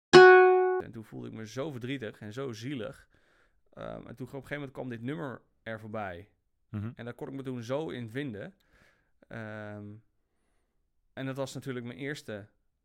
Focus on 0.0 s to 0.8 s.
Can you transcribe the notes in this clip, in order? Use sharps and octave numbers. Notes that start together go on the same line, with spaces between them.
F#4 G#5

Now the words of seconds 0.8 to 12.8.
En toen voelde ik me zo verdrietig en zo zielig. Ehm, en toen op een gegeven moment kwam dit nummer er voorbij. mhm. En daar kon ik me toen zo in vinden. Ehm, en dat was natuurlijk mijn eerste,